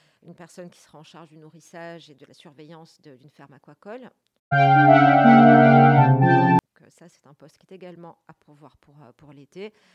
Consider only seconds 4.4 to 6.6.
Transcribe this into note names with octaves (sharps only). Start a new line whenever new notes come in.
C#3 F5 G5
D4
E5 F#5
C#3
A#3 E5 F#5
D4
F5 G5
C#3
C3 G5 A5
F3 G5 A5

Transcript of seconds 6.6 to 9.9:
ça, c'est un poste qui est également à pourvoir pour, euh, pour l'été.